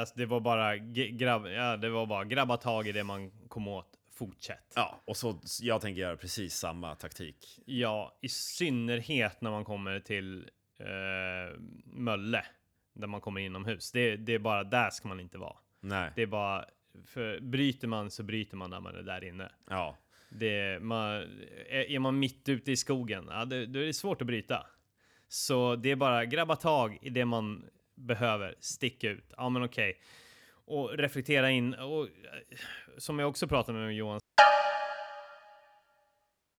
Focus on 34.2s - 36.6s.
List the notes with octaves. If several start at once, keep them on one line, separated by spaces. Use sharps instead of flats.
D5 D#5 G#5 F6 G6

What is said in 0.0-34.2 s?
alltså, det var bara grabb, ja, det var bara grabba tag i det man kom åt. Fortsätt. Ja, och så jag tänker göra precis samma taktik. Ja, i synnerhet när man kommer till eh, Mölle. Där man kommer inomhus. Det, det är bara där ska man inte vara. Nej. Det är bara, för bryter man så bryter man när man är där inne. Ja. Det, man, är, är man mitt ute i skogen, ja, det, då är det svårt att bryta. Så det är bara grabba tag i det man behöver, sticka ut. Ja, men okej. Och reflektera in, och eh, som jag också pratade med Johan